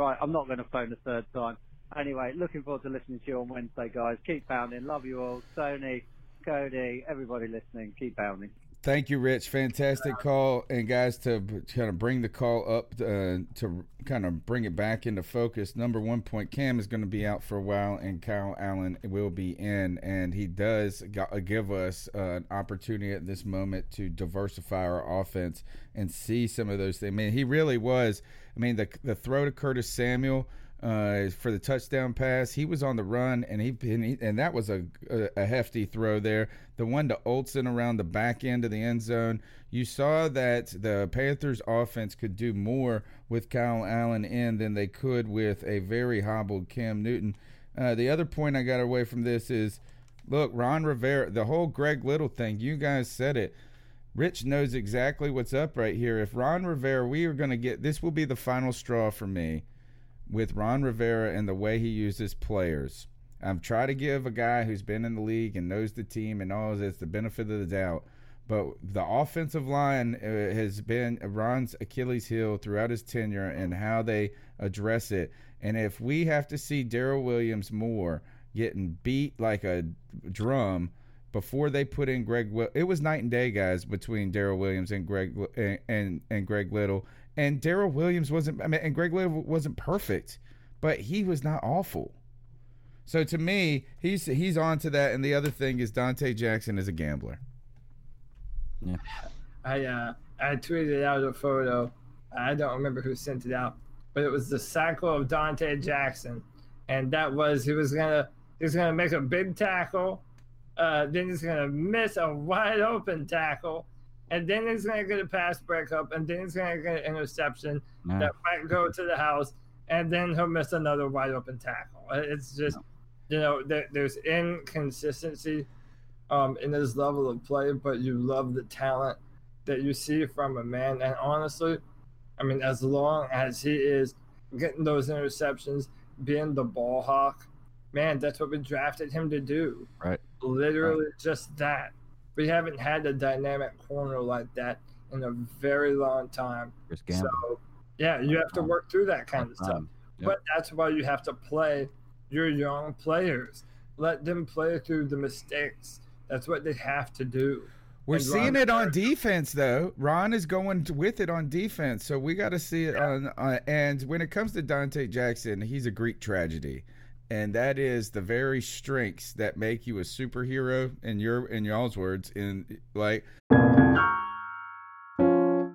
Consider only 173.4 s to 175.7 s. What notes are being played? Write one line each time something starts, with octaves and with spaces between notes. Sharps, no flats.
C2 F2 A#2 B3 G#6
C2 F2 G#6
A#5 C#6 E6 F6 G6
F3 C#4 F4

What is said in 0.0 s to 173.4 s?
Right, I'm not going to phone a third time. Anyway, looking forward to listening to you on Wednesday, guys. Keep pounding. Love you all. Tony, Cody, everybody listening, keep pounding. Thank you, Rich. Fantastic call, and guys, to kind of bring the call up uh, to kind of bring it back into focus. Number one point: Cam is going to be out for a while, and Kyle Allen will be in, and he does give us uh, an opportunity at this moment to diversify our offense and see some of those things. I mean, he really was. I mean, the the throw to Curtis Samuel uh, for the touchdown pass. He was on the run, and he and, he, and that was a, a hefty throw there. The one to Olsen around the back end of the end zone. You saw that the Panthers' offense could do more with Kyle Allen in than they could with a very hobbled Cam Newton. Uh, the other point I got away from this is, look, Ron Rivera, the whole Greg Little thing. You guys said it. Rich knows exactly what's up right here. If Ron Rivera, we are going to get this will be the final straw for me with Ron Rivera and the way he uses players. I'm trying to give a guy who's been in the league and knows the team and all this the benefit of the doubt. But the offensive line uh, has been Ron's Achilles heel throughout his tenure and how they address it. And if we have to see Daryl Williams more getting beat like a drum before they put in Greg, it was night and day, guys, between Daryl Williams and Greg and and, and Greg Little. And Daryl Williams wasn't, I mean, and Greg Little wasn't perfect, but he was not awful. So to me, he's he's on to that. And the other thing is Donte Jackson is a gambler. Yeah. I uh, I tweeted out a photo. I don't remember who sent it out, but it was the cycle of Donte Jackson, and that was he was gonna he was gonna make a big tackle, uh, then he's gonna miss a wide open tackle, and then he's gonna get a pass breakup, and then he's gonna get an interception Nah. that might go to the house, and then he'll miss another wide open tackle. It's just you know there, there's inconsistency um, in his level of play, but you love the talent that you see from a man. And honestly, I mean, as long as he is getting those interceptions, being the ball hawk, man, that's what we drafted him to do. Right. Literally just that. We haven't had a dynamic corner like that in a very long time. So, yeah, you have to work through that kind of stuff. Yep. But that's why you have to play your young players. Let them play through the mistakes. That's what they have to do. We're And seeing Ron it on defense, though. Ron is going with it on defense, so we got to see it on. Uh, and when it comes to Donte Jackson, he's a Greek tragedy, and that is the very strengths that make you a superhero. In your in y'all's words, in like